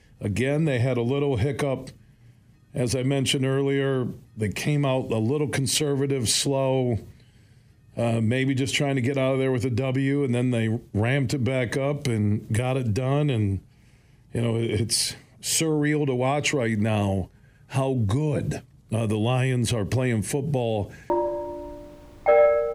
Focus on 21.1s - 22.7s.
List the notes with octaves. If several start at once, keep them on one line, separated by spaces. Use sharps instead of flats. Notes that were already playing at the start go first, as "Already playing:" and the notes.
Already playing: D4 F4 D5 A#5
A#4 D5 G5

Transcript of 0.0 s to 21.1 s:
Again, they had a little hiccup as I mentioned earlier, they came out a little conservative, slow, uh, maybe just trying to get out of there with a W, and then they ramped it back up and got it done. And, you know, it's surreal to watch right now how good uh, the Lions are playing football